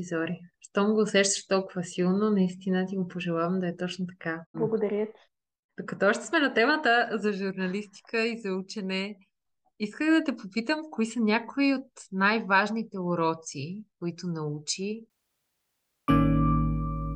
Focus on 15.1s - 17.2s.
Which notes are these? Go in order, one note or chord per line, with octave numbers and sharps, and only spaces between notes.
A1 D#3 A#3 C#4 D6